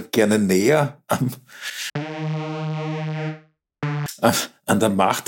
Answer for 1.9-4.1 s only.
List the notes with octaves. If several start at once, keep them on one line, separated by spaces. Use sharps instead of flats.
D3
D#3
D3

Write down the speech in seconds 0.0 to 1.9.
gerne näher am,